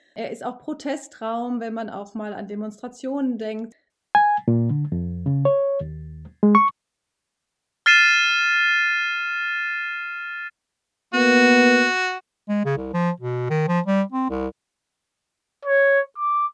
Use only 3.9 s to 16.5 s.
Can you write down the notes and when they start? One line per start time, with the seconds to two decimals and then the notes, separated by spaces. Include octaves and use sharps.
4.15 G#5
4.48 A#2
4.70 D3
4.92 F2
5.26 C#3
5.45 C#5
5.81 D#2
6.43 G#3
6.55 C#6
7.86 F6 A6 C7 D#7 E7
11.14 A#3 B3 F#4
12.49 G#3
12.65 C#3
12.77 C2
12.94 F3
13.20 B2
13.50 D#3
13.68 F3
13.87 G3
14.12 C4
14.30 C2
15.65 C#5
16.18 D6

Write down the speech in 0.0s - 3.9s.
er ist auch Protestraum, wenn man auch mal an Demonstrationen denkt.